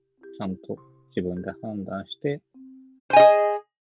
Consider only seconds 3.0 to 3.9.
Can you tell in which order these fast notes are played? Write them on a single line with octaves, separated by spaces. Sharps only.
C5 G#5 D#5 G#4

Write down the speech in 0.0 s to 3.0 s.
ちゃんと自分で判断して、